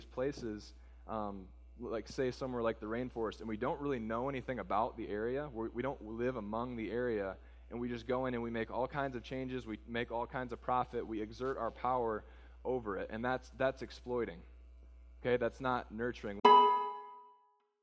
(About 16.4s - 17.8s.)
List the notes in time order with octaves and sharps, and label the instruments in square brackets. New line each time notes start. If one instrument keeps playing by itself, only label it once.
[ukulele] G#4 B5